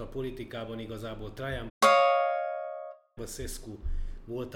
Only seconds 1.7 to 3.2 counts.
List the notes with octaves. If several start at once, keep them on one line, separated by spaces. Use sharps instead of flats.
C#5 D#5 F5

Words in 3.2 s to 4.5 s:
Basescu volt